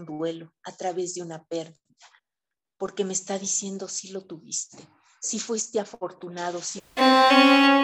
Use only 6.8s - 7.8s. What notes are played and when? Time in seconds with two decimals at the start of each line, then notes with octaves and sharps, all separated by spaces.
6.97 C4
7.30 C#4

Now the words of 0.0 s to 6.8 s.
duelo, a través de una pérdida, porque me está diciendo si lo tuviste, si fuiste afortunado, si